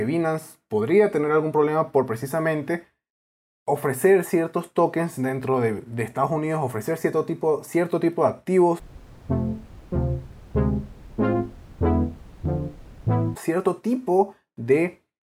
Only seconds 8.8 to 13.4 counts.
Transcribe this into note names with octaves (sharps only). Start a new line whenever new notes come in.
F2 C3 F3 A3
D2 C3 F3
D2 C3 G#3
A2 G#3 C4 F4
E2 D3 G#3 B3 E4
E2 D3 F3
A2 E3 B3 E4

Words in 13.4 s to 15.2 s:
cierto tipo de